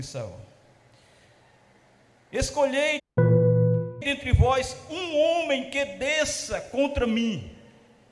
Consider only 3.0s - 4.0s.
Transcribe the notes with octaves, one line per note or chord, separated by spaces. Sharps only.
A#2 E3 B4